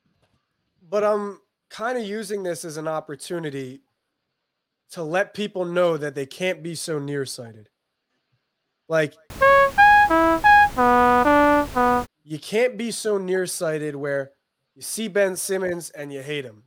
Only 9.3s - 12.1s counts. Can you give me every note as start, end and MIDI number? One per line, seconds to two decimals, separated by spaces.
9.41 9.65 73
9.78 10.05 80
10.10 10.35 64
10.44 10.64 80
10.78 11.21 59
11.25 11.61 62
11.75 11.98 59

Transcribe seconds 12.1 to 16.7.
you can't be so nearsighted where you see Ben Simmons and you hate him.